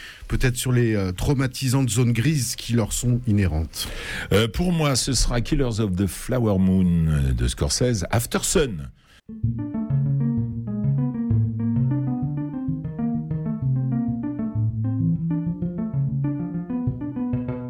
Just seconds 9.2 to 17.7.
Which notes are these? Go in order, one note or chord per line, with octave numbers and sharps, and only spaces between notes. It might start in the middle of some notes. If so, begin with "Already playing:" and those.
A3
A#2
D4
A3
C#3
C#3
A#3
A#2
A#2
G#3
C#3
B3
A#3
A2
A2
A#3
C3
D4
B3
D3
D4
C4
D#3
D#3
A#3
D#3
D#3
A3
C3
C4
A#3
B2
D4
A3
A2
A2
C4
E3
E3
D4
F3
F3
A3
C#3
C#3
D4
F3
F3
B3
B2
D4
B3
B2
B2